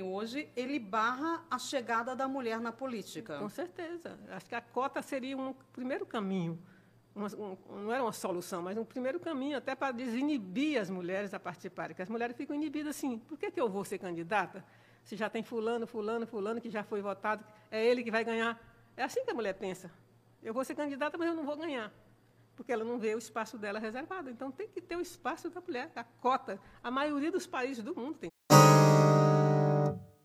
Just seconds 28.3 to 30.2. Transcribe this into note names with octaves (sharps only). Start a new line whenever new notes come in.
D3 G3 G#3 D#4 C5 C#5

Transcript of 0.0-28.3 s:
hoje, ele barra a chegada da mulher na política. Com certeza. Acho que a cota seria um primeiro caminho. Uma, um, não era uma solução, mas um primeiro caminho até para desinibir as mulheres a participarem. Porque as mulheres ficam inibidas assim. Por que, que eu vou ser candidata? Se já tem fulano, fulano, fulano que já foi votado, é ele que vai ganhar. É assim que a mulher pensa. Eu vou ser candidata, mas eu não vou ganhar. Porque ela não vê o espaço dela reservado. Então tem que ter o espaço da mulher, a cota. A maioria dos países do mundo tem